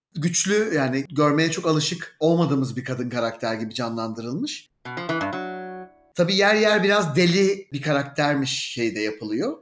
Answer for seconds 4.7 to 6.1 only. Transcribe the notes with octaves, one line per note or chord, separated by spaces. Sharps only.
B2
F3
E3
G2
F#3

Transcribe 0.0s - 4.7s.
Güçlü yani görmeye çok alışık olmadığımız bir kadın karakter gibi canlandırılmış.